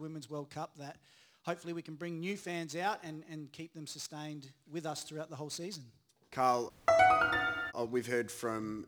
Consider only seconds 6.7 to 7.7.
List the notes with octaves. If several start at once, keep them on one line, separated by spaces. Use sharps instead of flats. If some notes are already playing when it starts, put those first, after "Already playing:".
E5
F#5
D#6
F6
A6